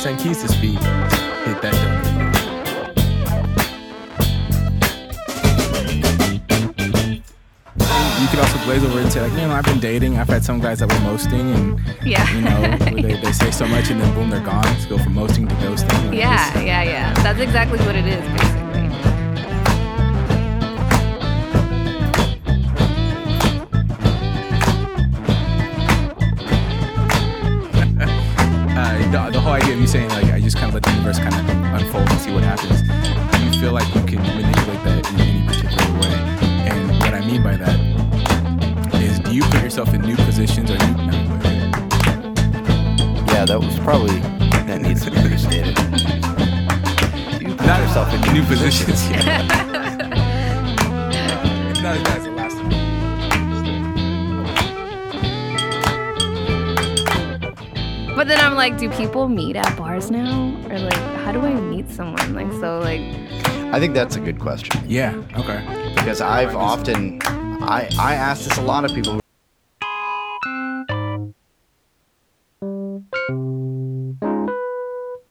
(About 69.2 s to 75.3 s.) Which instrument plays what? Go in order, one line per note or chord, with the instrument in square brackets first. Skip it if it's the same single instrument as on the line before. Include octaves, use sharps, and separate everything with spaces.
[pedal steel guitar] G#4 C6 [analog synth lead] B5
[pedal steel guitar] C4 E6 [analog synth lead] F#6
[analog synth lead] G#2 [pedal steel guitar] D5 B5 D6
[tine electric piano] G3
C5 F6 C#7
C3
G#3 C#4 D#4 F4
B4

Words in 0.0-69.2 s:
St. Keys to speak, hit that donate. You can also glaze over and say like, you know, I've been dating. I've had some guys that were mosting, and yeah, you know, they, they say so much, and then boom, they're gone. Let's go from mosting to ghosting. Yeah, yeah, yeah. That's exactly what it is, basically. You saying like I just kind of let the universe kind of unfold and see what happens. Do you feel like you can manipulate that in any particular way? And what I mean by that is, do you put yourself in new positions or new? Yeah, that was probably that needs to be restated. You put Not yourself in new positions. it's then I'm like, do people meet at bars now? Or like, how do I meet someone? Like, so like, I think that's a good question Yeah. Okay. because I've often I I asked this a lot of people who